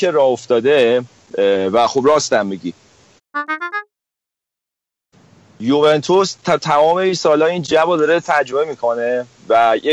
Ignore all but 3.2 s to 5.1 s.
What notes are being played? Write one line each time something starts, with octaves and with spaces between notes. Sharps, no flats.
D4
D#4
F4
G#4